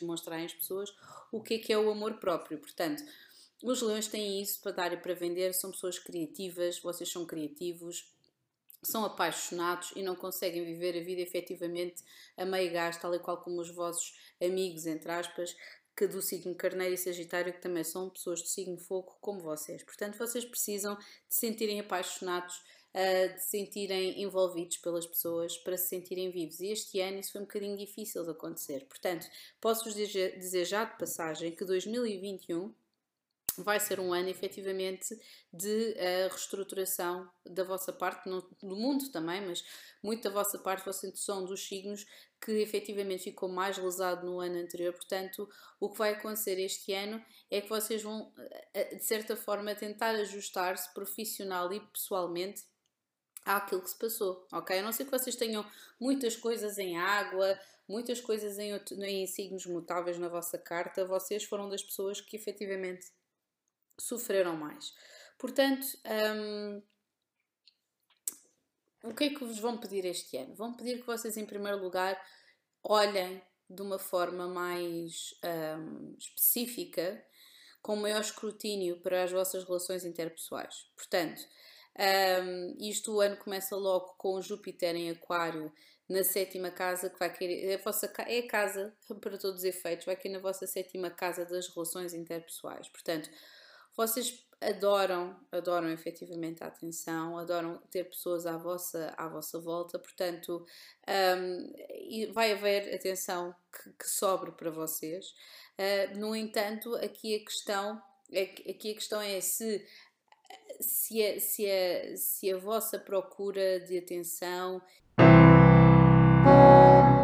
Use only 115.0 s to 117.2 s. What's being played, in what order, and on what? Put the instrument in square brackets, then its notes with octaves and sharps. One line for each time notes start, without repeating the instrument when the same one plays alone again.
[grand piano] C2 E3 C4
[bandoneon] B2 C#4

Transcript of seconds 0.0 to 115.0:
demonstrarem às pessoas o que é que é o amor próprio. Portanto, os leões têm isso para dar e para vender, são pessoas criativas, vocês são criativos, são apaixonados e não conseguem viver a vida efetivamente a meio gás, tal e qual como os vossos amigos, entre aspas, que do signo Carneiro e Sagitário, que também são pessoas do signo Fogo, como vocês. Portanto, vocês precisam de se sentirem apaixonados, de se sentirem envolvidos pelas pessoas, para se sentirem vivos. E este ano isso foi um bocadinho difícil de acontecer. Portanto, posso-vos dizer já de passagem que 2021 vai ser um ano efetivamente de uh, reestruturação da vossa parte, no, do mundo também, mas muito da vossa parte, vocês são dos signos que efetivamente ficou mais lesado no ano anterior. Portanto, o que vai acontecer este ano é que vocês vão, uh, de certa forma, tentar ajustar-se profissional e pessoalmente àquilo que se passou, ok? A não ser que vocês tenham muitas coisas em água, muitas coisas em, em signos mutáveis na vossa carta, vocês foram das pessoas que efetivamente sofreram mais. Portanto, um, o que é que vos vão pedir este ano? Vão pedir que vocês, em primeiro lugar, olhem de uma forma mais um, específica, com maior escrutínio para as vossas relações interpessoais. Portanto, um, isto o ano começa logo com Júpiter em Aquário na sétima casa, que vai querer. A vossa, é a casa, para todos os efeitos, vai cair na vossa sétima casa das relações interpessoais. Portanto, vocês adoram, adoram efetivamente a atenção, adoram ter pessoas à vossa, à vossa volta, portanto, um, vai haver atenção que, que sobre para vocês. Uh, no entanto, aqui a questão, é aqui a questão é se se a, se, a, se a vossa procura de atenção